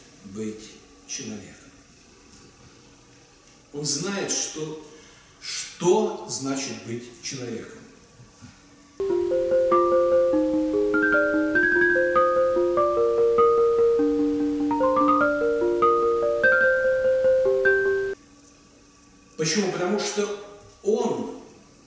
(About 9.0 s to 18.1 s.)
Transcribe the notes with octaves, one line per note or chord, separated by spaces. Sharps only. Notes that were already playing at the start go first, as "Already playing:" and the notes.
Already playing: G4
F4
C5
C5
F4 D6
C5
C5
D#4
D#4
G#4
D#4 F6
G6
D5 F6
D#4
F4 G6
G#6
F4 G6
G#6
G6
C5
C5 D#6
C5
F4
D5 D6
A#4
A#4
A#4 D#6
A#4
A#4
D4
D4
D4
D4
A#5
C5 C6
D4 D6
D#6
D5 F6
A#4
F4
A#4 D#6
A#4
D5
C5 G6
F6
C5 G6
C5
C5
C5
G4
G4 G6
G4